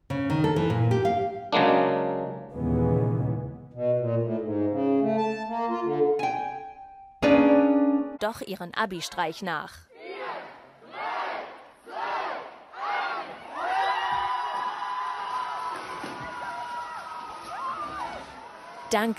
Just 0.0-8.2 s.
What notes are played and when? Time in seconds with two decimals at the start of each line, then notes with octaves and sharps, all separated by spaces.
0.10 C#3
0.30 D#3
0.44 A4
0.56 E3
0.70 A#2
0.91 G4
1.05 F5
1.52 C#3 F#3 G#3 A#3 D4
2.53 D#2 A#2 C#3 E3 G#3 B3
3.73 B2
3.99 A#2
4.22 A2
4.41 G#2
4.70 C#3
5.01 A3
5.17 A5
5.48 A#3
5.69 F4
5.84 D3
6.19 G5 G#5
7.22 A#3 C#4 D4 G#4 B4 D5